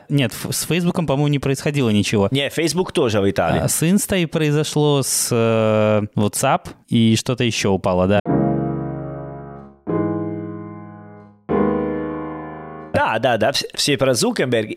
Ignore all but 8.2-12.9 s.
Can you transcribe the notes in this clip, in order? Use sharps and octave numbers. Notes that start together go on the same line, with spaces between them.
C#2 C#3 E3 A#3
G#2 E3 G#3
D#2 D#3 G#3 B3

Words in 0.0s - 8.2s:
Нет, с Фейсбуком, по-моему, не происходило ничего. Не, Facebook тоже в Италии. А, с Инстой произошло, с э, WhatsApp и что-то еще упало, да?